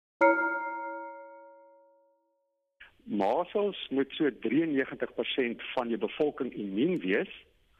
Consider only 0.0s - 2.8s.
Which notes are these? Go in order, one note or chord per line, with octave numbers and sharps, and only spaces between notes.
E4 C#5 A#5 F6 C7 C#7